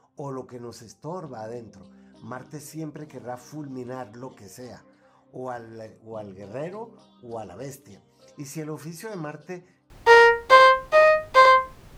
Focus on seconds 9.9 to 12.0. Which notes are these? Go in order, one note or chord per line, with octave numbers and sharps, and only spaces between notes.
A#4
C5
D#5
C5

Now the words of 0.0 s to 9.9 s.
o lo que nos estorba adentro. Marte siempre querrá fulminar lo que sea, o al, o al guerrero o a la bestia. Y si el oficio de Marte,